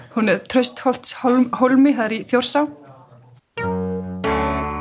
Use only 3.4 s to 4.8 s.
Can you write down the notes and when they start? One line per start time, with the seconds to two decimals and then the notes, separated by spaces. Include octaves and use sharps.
3.57 F#2 A#4
4.24 D2 D3 F#3 A3 C#4